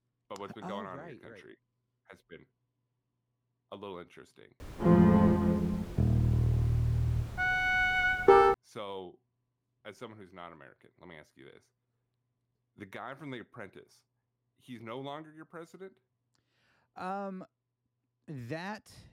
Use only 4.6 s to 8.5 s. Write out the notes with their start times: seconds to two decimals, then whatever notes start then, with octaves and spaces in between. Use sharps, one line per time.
4.80 A1 F2 F3 G#3
5.98 D#1
7.38 F#5
8.28 G4 A4 A#4